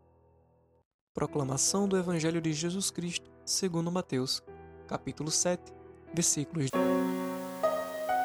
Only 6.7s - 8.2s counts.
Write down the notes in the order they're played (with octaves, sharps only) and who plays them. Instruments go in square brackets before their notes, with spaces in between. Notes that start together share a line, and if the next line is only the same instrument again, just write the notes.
[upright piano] C3 F#3 C4 C#5
D#5
F#5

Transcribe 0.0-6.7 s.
Proclamação do Evangelho de Jesus Cristo, segundo Mateus, capítulo 7, versículos